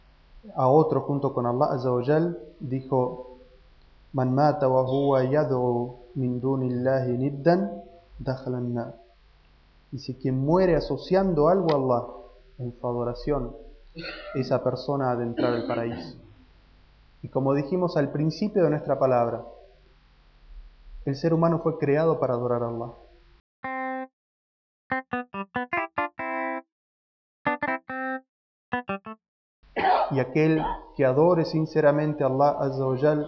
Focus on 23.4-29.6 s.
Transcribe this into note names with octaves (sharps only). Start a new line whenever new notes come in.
C4
C4
B3
G3
B3
F4
E4 G4
D4 F4
C4 E4
B3 D4
D4
C4 E4
C4
B3
G3
A3